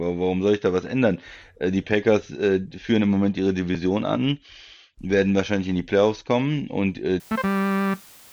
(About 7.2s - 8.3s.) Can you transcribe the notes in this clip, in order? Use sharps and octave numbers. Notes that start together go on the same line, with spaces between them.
A3
C5
G3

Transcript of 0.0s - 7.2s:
Wa- Warum soll ich da was ändern? Äh, Die Packers äh, führen im Moment ihre Division an, werden wahrscheinlich in die Playoffs kommen und äh,